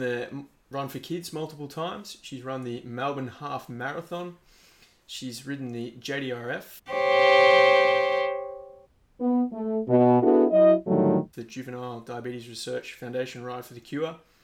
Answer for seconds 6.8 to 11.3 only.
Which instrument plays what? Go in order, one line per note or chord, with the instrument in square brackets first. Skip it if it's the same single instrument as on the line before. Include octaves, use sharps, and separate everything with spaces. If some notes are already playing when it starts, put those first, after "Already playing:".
[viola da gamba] G4 C5 C#5
[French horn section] B3
A3
B2
B3 D4 E4 F#4 G#4 A4
F#3 E4 D#5
A2 D3 D#3 F#3 G3 A3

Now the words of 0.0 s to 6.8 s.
the Run for Kids multiple times. She's run the Melbourne Half Marathon. She's ridden the JDRF,